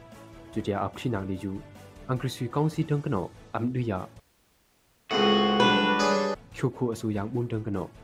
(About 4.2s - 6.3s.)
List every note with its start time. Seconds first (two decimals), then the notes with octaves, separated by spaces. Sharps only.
5.11 C#2 A2 G#3 C4 F#4
5.60 F#3 G3 D4 B4
5.99 G3 D4 G#4 C#5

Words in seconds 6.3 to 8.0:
ချိုခိုအဆူယံဘွန်တန်ကနော